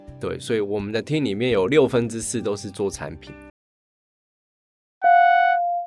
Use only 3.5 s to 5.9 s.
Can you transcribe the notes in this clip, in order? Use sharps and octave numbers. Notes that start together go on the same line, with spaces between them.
F5 F#5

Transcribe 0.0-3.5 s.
对，所以我们的 team 里面有六分之四都是做产品。